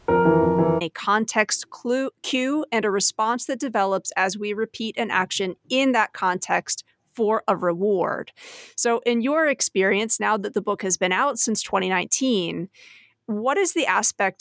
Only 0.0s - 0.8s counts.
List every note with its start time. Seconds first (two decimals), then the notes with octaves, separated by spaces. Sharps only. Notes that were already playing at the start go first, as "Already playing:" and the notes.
0.08 F2 A#4
0.25 E3
0.42 F2
0.58 E3